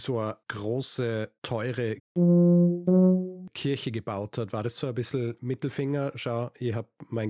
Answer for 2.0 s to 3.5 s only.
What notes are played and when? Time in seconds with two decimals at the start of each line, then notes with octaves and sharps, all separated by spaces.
2.17 F3
2.87 F#3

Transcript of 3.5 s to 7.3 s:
Kirche gebaut hat, war das so ein bisschen Mittelfinger? Schau, ich habe mein